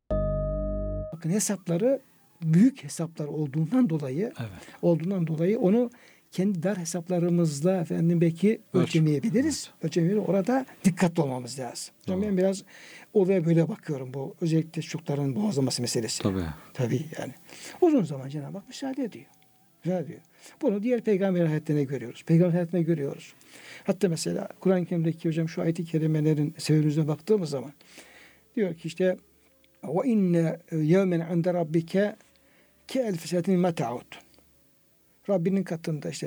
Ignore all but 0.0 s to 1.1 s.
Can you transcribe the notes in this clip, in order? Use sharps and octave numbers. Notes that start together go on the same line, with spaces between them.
G1 D#5